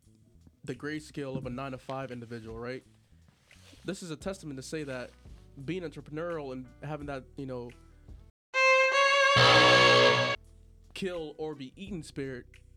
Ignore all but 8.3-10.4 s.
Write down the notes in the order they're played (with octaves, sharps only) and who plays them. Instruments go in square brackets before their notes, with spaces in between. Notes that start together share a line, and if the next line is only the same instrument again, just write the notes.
[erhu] C5
C#5
[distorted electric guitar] B1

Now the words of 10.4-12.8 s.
kill or be eaten spirit